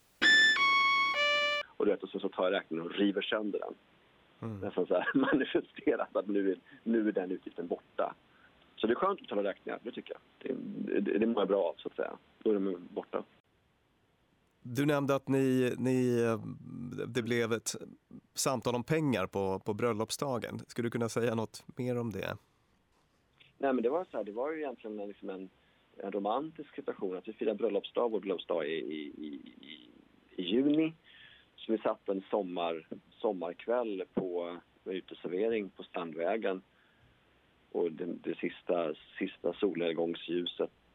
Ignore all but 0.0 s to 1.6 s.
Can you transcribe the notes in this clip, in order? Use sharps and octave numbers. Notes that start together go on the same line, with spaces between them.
A6
C#6
D5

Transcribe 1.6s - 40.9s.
och, vet, och sen så tar jag räkningen och river sönder den. Mm. Nästan så här manifesterat att nu är, nu är den utgiften borta. Så det är skönt att betala räkningar, det tycker jag. Det, det, det mår jag bra av, så att säga. Då är de borta. Du nämnde att ni, ni, det blev ett samtal om pengar på, på bröllopsdagen. Skulle du kunna säga något mer om det? Nej, men det var så här, det var ju egentligen liksom en en romantisk situation. Att vi firar bröllopsdag, vår bröllopsdag i, i, i, i juni. Så vi satt en sommar, sommarkväll på uteservering på Strandvägen. Och det, det sista, sista solnedgångsljuset